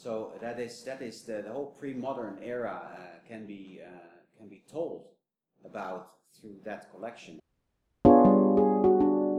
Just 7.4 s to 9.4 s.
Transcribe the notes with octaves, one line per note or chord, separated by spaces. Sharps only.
B3 D4 F4 G#4 C#5
G3
G#4
F#4
D4